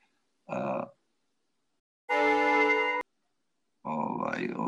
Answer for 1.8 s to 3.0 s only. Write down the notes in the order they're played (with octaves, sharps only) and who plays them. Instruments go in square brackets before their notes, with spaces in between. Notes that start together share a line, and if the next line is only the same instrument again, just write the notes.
[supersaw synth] D4 A4 [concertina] B4 A#5 [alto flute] G#5 [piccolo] C7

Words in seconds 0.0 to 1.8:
Uh,